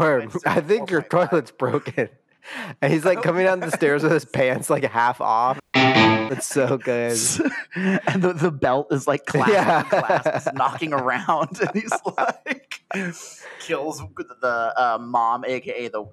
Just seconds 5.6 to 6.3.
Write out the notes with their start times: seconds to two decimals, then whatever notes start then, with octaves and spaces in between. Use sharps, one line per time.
5.75 C3
5.96 A2